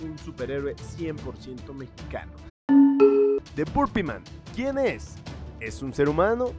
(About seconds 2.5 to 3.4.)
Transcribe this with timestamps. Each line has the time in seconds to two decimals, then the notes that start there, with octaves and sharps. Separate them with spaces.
2.69 C#4
3.00 G#4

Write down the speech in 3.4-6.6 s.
de Burpee Man. ¿Quién es? ¿Es un ser humano?